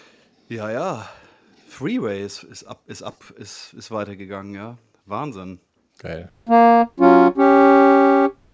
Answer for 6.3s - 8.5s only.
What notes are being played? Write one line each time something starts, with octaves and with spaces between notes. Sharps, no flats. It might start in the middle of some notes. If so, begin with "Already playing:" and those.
A#3
F#3 C#4 F4
C#4 G4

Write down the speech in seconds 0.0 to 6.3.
Ja, ja. Freeway ist, ist ab, ist ab, ist, ist weitergegangen, ja. Wahnsinn. Geil.